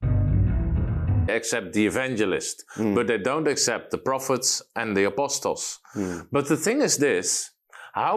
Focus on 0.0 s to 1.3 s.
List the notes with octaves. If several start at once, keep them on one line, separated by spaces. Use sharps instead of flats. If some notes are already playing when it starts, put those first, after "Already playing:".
G1 B2 D3
A#1 G2 F3 F#3
D1 A1 E3
E1 A#1 F2
D#2
F2 G#2 B3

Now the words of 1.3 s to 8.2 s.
accept the evangelist, but they don't accept the prophets and the apostles. But the thing is this, how